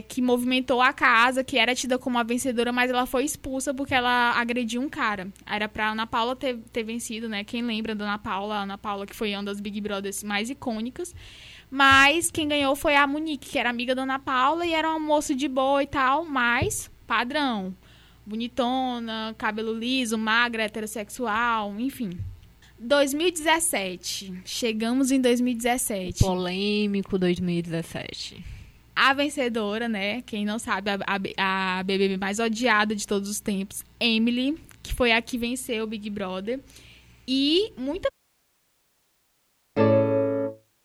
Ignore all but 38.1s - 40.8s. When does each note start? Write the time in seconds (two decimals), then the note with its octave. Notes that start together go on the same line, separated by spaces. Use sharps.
39.76 A2 C#4 G#4 A4 C5 D5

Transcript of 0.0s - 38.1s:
que movimentou a casa, que era tida como a vencedora, mas ela foi expulsa porque ela agrediu um cara. Era pra Ana Paula ter, ter vencido, né? Quem lembra da Ana Paula? A Ana Paula, que foi uma das Big Brothers mais icônicas. Mas quem ganhou foi a Monique, que era amiga da Ana Paula e era uma moça de boa e tal, mas padrão. Bonitona, cabelo liso, magra, heterossexual, enfim. 2017. Chegamos em 2017. Polêmico 2017 a vencedora, né? Quem não sabe, a, a, a BBB mais odiada de todos os tempos, Emily, que foi a que venceu o Big Brother. E muita